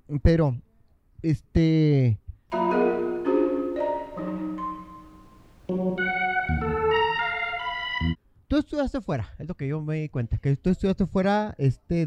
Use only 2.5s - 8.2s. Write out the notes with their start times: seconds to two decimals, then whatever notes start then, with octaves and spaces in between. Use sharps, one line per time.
2.52 F#3 A#3 F4 E5 A#5 B5
2.70 B3 F4 G#4 A#4 D#5 F#5
3.25 C#4 D4 F4 F#4 G#4 C5
3.76 D5 D#5 A#5
4.16 F3 F#3 D#4
4.58 C6
5.69 F#3
5.98 F#5
6.49 D#2
6.61 A4
6.91 A#5
7.19 F5
7.59 B5
8.01 E2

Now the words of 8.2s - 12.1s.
tú estudiaste fuera, es lo que yo me di cuenta, que tú estudiaste fuera este